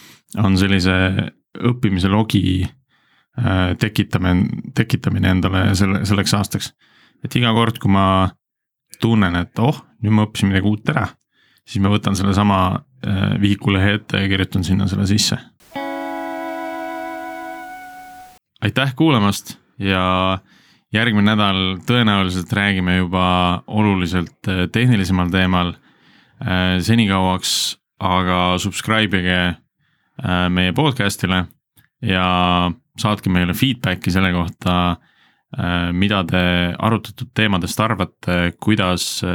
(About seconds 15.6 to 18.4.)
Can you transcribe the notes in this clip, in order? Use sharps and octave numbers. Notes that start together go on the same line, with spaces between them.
C#4 E4 F#5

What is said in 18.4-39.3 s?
aitäh kuulamast ja järgmine nädal tõenäoliselt räägime juba oluliselt äh, tehnilisemal teemal. senikauaks aga subscribe ige meie podcast'ile ja saatke meile feedback'i selle kohta, äh, mida te arutatud teemadest arvate, kuidas